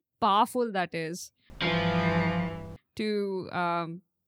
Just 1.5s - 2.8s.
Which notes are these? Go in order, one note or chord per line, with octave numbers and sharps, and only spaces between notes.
G2 E3 F3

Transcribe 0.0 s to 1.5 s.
powerful that is